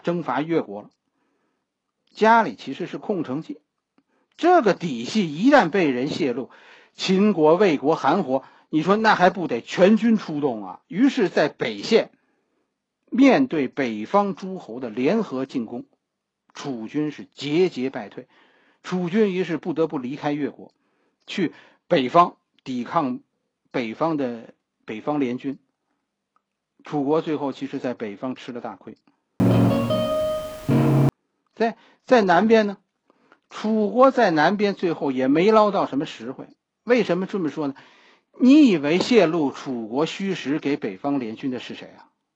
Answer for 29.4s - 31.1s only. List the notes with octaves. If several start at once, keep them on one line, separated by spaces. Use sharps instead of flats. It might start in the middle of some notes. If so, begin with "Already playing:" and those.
Already playing: A#2 F#3 A#3 C#4
D#5
C#5
D#5
C#3 A#3 D#4